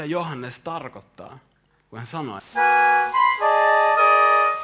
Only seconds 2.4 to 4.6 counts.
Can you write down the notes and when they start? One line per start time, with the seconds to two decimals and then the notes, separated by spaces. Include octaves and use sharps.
2.56 A#3 F#4 B4 G#5
3.13 B5 C6
3.40 G#4 D5 D#5 A5
3.97 G#4 A#4 D5 D#5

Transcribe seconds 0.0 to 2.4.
Johannes tarkoittaa, kun hän sanoo,